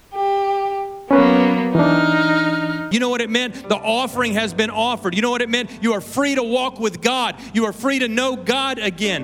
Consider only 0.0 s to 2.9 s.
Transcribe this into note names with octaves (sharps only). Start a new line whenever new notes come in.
G4
F#3 A#3 B3 C#4 B4
E3 D4 D#4 F6